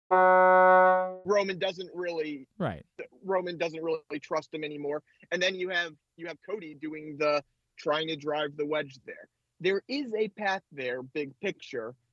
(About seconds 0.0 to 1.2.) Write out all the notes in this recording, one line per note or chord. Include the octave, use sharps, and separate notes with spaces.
F#3